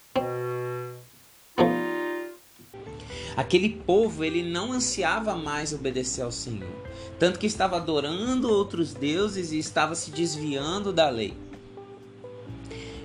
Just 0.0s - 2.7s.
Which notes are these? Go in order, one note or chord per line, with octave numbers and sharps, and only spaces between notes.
B2 C4
F3 G3 A3 B3 D#4 F4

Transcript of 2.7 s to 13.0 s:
Aquele povo, ele não ansiava mais obedecer ao Senhor, tanto que estava adorando outros deuses e estava se desviando da lei.